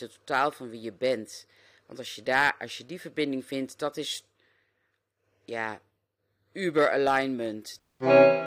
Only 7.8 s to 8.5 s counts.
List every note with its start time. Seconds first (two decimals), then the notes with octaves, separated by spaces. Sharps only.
8.00 C3
8.05 E3
8.09 C#4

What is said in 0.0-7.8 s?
het totaal van wie je bent. Want als je daar, als je die verbinding vindt, dat is, ja, Uber alignment.